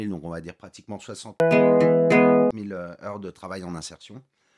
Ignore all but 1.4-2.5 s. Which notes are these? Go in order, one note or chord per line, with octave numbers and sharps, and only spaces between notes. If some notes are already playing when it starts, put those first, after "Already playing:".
Already playing: E3 B4
G#3 B3
E3
G#3 B3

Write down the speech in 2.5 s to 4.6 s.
000 euh, heures de travail en insertion.